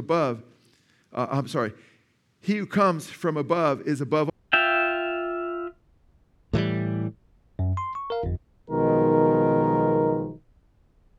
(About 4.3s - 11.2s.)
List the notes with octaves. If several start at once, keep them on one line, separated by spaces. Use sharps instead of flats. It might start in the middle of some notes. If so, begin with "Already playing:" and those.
F4 E5 G5
A2 E3 F3 G3
F#2
C6
C#6
A#4 F5
G1 F2
B1 B2 D#3 F3 G#3 A#4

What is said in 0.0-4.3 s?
above, uh, I'm sorry, he who comes from above is above